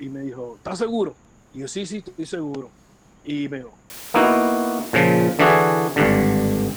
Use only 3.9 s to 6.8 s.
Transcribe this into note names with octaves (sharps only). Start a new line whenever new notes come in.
A#3 B3 D#4 E4 F#4
A#2 C#3 F3
D3 E3 D4 E4 F#4 G#4
G#1 G2 D3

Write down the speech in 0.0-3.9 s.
Y me dijo, ¿estás seguro? Y yo, sí, sí, estoy seguro. Y me dijo,